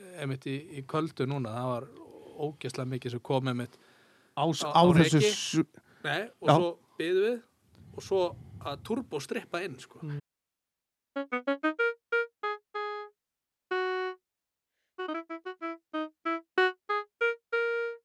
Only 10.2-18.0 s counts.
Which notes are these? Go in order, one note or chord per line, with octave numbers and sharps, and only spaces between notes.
C#4
B3
C#4
D#4
A#4
A#4
G#4
G#4
F#4
F#4
D#4
E4
E4
F#4
E4
D#4
E4
F#4
G#4
A#4
A#4